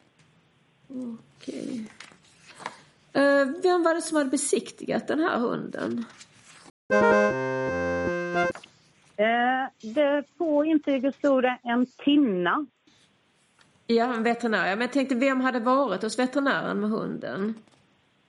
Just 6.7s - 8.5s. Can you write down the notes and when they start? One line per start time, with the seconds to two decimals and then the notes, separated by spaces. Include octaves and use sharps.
6.91 G#3 C5
7.01 A#4
7.10 C5
7.29 C3
7.68 F2
8.06 F3
8.35 F5